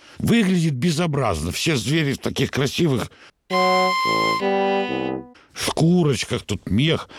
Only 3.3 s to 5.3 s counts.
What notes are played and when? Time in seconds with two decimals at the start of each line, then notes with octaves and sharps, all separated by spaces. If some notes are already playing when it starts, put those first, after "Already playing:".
3.51 F#3 C6
4.05 A1
4.42 G3 B3
4.89 C2